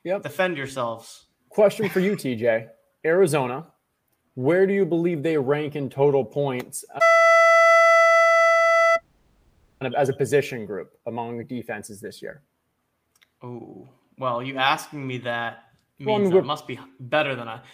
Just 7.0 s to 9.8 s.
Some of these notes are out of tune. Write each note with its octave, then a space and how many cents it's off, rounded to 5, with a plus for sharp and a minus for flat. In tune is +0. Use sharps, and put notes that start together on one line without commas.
E5 +15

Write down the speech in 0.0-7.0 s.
Yep. Defend yourselves. Question for you, TJ. Arizona where do you believe they rank in total points